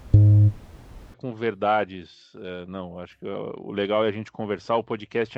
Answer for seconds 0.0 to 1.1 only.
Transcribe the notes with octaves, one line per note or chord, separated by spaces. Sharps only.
G#2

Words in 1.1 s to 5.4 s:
com verdades. É, não, acho que o legal é a gente conversar. O podcast